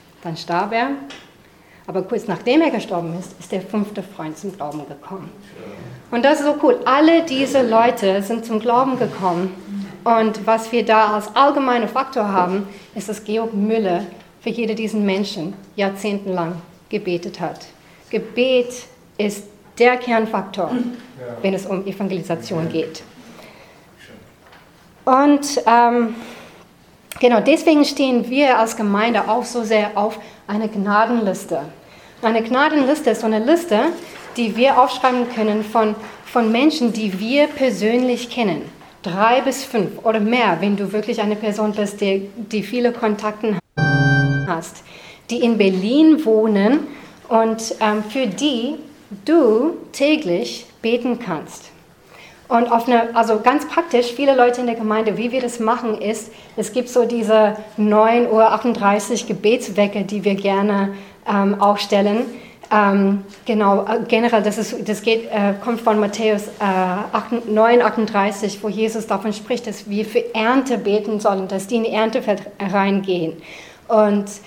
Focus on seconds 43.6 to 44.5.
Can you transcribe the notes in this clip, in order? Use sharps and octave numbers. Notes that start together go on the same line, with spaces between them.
G#1 C#3 G5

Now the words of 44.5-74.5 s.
hast, die in Berlin wohnen und ähm, für die du täglich beten kannst. Und auf eine, also ganz praktisch, viele Leute in der Gemeinde, wie wir das machen, ist, es gibt so diese 9.38 Uhr Gebetswecke, die wir gerne ähm, aufstellen. Ähm, genau, äh, generell, das, ist, das geht, äh, kommt von Matthäus äh, 9,38, wo Jesus davon spricht, dass wir für Ernte beten sollen, dass die in die Erntefeld reingehen. Und